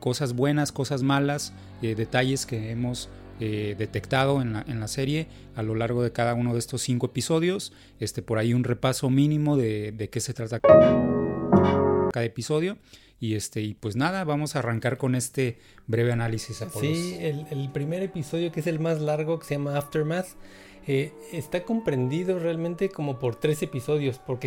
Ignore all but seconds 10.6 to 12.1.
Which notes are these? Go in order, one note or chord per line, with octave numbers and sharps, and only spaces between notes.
C#5
F#1 E2 B2 G#3 D#5
F#2 C#3 G#3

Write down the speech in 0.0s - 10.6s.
cosas buenas, cosas malas, eh, detalles que hemos detectado en la, en la, serie a lo largo de cada uno de estos cinco episodios, este, por ahí un repaso mínimo de, de qué se trata